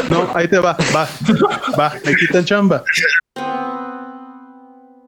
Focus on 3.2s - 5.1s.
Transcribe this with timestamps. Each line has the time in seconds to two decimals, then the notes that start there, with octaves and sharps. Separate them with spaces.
3.36 B3 C4